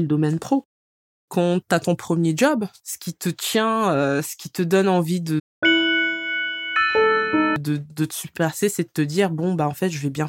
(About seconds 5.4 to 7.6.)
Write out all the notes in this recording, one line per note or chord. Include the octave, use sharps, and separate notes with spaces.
E4 F#6 C#7 F#7
E6 A6 D#7
A4
D#4